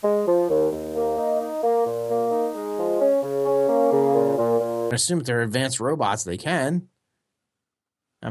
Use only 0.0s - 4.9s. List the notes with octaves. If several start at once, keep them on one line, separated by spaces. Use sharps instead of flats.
G#3
F3
D#2
D#2
A#3
D#4
D#4
A#3
A#2
A#3
D#4
G#3
F3
C#4
C#3
C#4
A#3
C#3
A#2
A#2
A#2